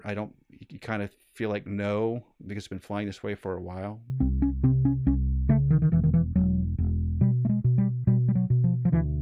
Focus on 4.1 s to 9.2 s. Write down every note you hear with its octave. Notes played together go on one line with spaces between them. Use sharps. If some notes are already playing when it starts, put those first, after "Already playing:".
Already playing: C3
C2 C4
C#4
C3 C4
C#4
C2 C#4
C#3 A3
D#3
D#3
E1 E3
D#3
E3
E1 F#3
E1
B2 G3
A3
G#3
B2
G3
B2 G3
G3
F#3
B2
F3
F3
D2 E3